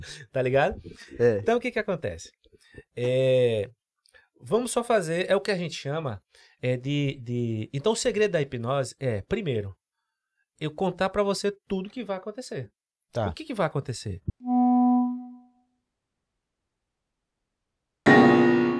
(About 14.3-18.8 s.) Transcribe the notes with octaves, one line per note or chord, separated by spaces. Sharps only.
B3
A#1 E2 C#3 F4 G#4 A#6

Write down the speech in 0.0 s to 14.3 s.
tá ligado? É. Então o que que acontece? É... Vamos só fazer, é o que a gente chama é de, de... Então o segredo da hipnose é, primeiro, eu contar para você tudo que vai acontecer. Tá. O que, que vai acontecer?